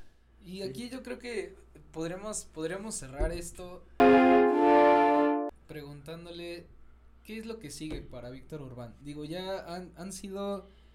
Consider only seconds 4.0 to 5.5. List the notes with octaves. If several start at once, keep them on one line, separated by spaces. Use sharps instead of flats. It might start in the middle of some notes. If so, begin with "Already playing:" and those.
Already playing: C4 F4 G#4
D4 F4 A4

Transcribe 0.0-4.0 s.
Y aquí yo creo que podremos, podríamos cerrar esto